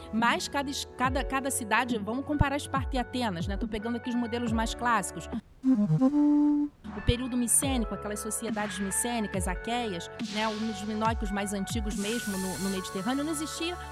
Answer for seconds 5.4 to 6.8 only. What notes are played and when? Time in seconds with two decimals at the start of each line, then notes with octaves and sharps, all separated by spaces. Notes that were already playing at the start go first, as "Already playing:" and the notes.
5.64 C4
5.76 G#3
5.88 D#3
5.99 C4
6.11 D4